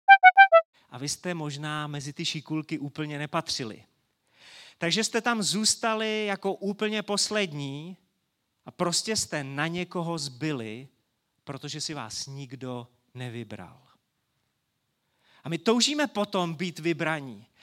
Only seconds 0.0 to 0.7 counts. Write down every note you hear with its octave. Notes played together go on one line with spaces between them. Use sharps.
G5
F#5
G5
E5